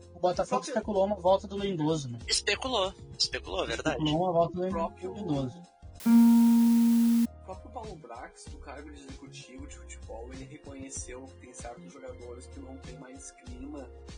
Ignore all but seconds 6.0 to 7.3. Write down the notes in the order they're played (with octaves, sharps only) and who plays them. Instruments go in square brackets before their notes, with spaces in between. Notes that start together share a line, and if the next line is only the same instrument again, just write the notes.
[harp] A#3